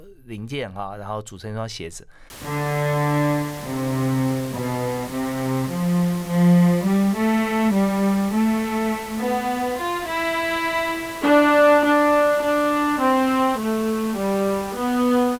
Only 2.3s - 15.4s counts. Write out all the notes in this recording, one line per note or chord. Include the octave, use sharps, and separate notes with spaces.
D3
C3
B2
C3
F3
F3
G3
A3
G3
A3
B3
F4
E4
D4
D4
D4
C4
A3
G3
B3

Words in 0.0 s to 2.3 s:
零件哈，然后组成一双鞋子。